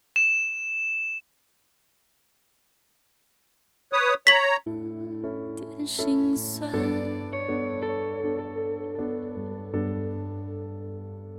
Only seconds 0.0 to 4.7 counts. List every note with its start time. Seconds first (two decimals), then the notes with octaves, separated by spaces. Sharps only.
0.16 E7
3.93 B4 C#5 D#6
4.27 C#5 A#5 B6 F#7